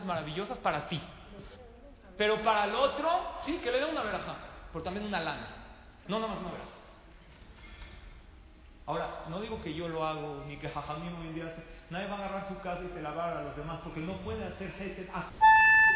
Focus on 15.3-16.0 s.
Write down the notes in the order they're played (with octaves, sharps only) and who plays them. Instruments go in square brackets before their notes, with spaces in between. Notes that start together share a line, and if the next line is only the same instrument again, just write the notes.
[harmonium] A5